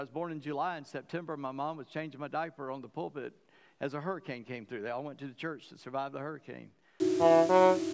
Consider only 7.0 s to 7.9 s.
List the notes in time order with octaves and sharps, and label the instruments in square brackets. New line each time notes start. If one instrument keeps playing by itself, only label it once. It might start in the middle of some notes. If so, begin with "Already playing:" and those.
Already playing: [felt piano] D#4 E4 F#4
[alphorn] E3
F#3